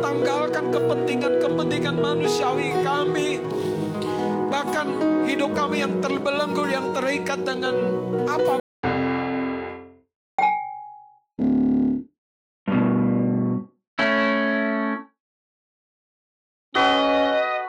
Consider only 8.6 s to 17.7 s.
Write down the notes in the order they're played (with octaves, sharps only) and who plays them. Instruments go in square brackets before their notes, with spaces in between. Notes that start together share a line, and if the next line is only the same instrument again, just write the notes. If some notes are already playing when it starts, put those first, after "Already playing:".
[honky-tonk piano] C2 F2
[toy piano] G5 G#5
[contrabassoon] D1
[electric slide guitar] G2 B2
[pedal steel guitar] A3 C#4 E4
[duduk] C#4 [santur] F#4 A4 B4 [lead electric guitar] D#5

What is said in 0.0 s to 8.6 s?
tanggalkan kepentingan-kepentingan manusiawi kami. Bahkan hidup kami yang terbelenggu, yang terikat dengan apa